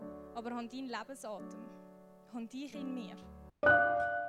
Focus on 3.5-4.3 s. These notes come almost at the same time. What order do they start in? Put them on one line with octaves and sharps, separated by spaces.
D5 F#6 F5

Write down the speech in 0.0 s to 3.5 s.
aber habe deinen Lebensatem, habe dich in mir,